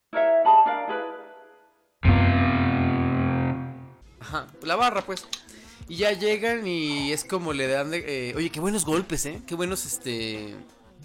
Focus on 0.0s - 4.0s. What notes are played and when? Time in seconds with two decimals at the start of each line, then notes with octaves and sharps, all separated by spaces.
0.13 E4 A#4 C#5 E5
0.45 G#4 D#5 A5 B5
0.65 D4 A#4 D5 F5
0.88 E4 G#4 B4
2.05 F#2 C3 B3 F4